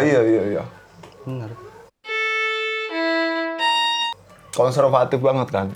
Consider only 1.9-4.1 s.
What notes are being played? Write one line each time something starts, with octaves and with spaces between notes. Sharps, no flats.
A4
E4
A#5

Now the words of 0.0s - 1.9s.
iya iya iya. Bener.